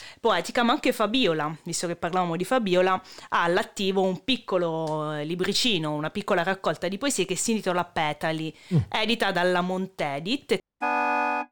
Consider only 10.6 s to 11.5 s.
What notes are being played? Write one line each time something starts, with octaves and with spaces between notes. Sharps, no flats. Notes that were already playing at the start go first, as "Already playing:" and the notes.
B3 D4 G#5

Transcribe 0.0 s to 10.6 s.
poetica, ma anche Fabiola, visto che parlavamo di Fabiola, ha all'attivo un piccolo eh, libricino, una piccola raccolta di poesie che si intitola Petali, edita dalla Montedit,